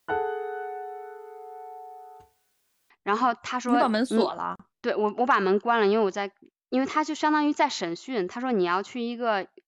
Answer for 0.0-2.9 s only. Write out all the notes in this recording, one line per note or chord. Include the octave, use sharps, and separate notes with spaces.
G#4 A4 F#5 A5 F#6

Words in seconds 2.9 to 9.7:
然后他说你把门锁了？对，我我把门关了，因为我在，因为他就相当于在审讯。他说你要去一个